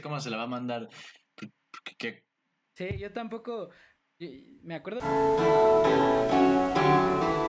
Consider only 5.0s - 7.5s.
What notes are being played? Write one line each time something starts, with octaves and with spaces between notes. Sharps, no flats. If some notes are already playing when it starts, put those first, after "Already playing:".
Already playing: E2 C#3 A3
E2 B2 A3 E4
B2 A3 C#4 G4 B4
F#3 C#4 F#4
E2 D3 F#3 C#4 G4
E3 A3 E4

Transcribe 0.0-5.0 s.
cómo se la va a mandar. Sí, yo tampoco, me acuerdo,